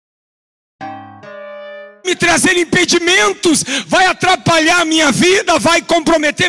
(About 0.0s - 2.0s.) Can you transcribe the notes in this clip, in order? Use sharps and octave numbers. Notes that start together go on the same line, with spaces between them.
G#2 C#4 G5
G#3 G#4 D5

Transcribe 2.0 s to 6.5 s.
me trazer impedimentos, vai atrapalhar a minha vida, vai comprometer